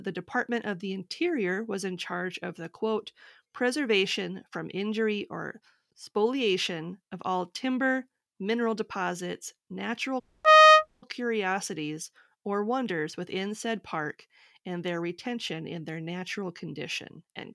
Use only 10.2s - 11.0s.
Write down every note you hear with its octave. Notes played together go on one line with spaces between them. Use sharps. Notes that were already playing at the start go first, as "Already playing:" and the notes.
D#5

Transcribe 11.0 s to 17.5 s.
curiosities, or wonders within said park and their retention in their natural condition. End